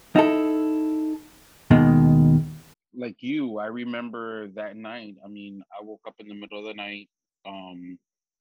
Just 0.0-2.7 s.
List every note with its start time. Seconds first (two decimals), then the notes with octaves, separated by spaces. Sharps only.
0.16 D#4 E4 A4
1.71 D#2 B2 D#3 G#3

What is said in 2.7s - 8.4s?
like you, I remember that night. I mean, I woke up in the middle of the night um